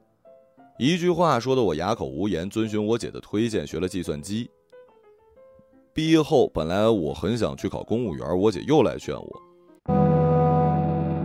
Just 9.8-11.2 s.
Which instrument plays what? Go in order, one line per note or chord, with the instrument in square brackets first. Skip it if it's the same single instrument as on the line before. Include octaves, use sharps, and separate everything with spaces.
[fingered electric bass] F2 D#3 E3 [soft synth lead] G3 [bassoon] B3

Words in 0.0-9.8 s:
一句话说的我哑口无言。遵循我姐的推荐，学了计算机。毕业后，本来我很想去考公务员，我姐又来劝我：